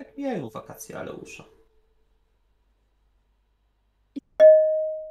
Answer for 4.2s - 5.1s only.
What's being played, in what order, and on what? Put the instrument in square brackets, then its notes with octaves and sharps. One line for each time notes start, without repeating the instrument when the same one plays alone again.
[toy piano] D#5